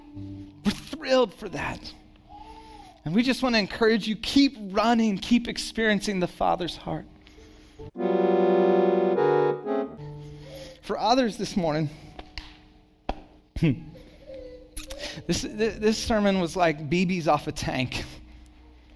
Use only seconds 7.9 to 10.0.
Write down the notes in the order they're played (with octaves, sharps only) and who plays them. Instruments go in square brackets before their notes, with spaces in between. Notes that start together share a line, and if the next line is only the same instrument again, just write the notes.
[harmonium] F#3 G3 B3 F4
D3 F#4 G#4 A#4 B4
A3 C4 C#4 G#4
D#2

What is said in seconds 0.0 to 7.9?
We're thrilled for that. And we just want to encourage you keep running, keep experiencing the Father's heart.